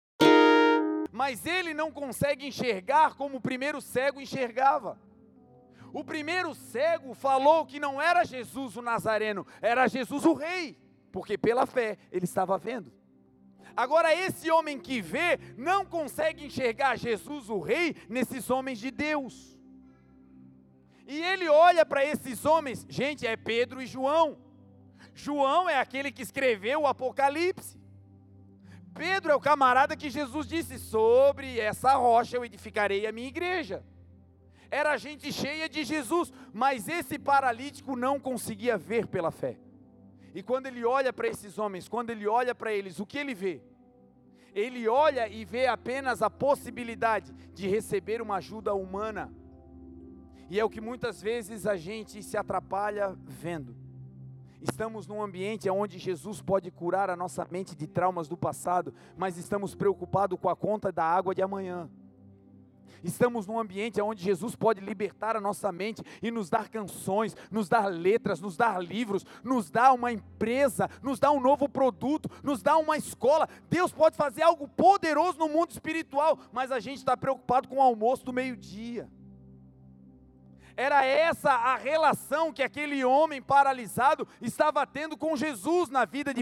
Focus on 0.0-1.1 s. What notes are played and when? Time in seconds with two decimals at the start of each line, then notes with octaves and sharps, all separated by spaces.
0.21 D#4 F4 G#4 A#4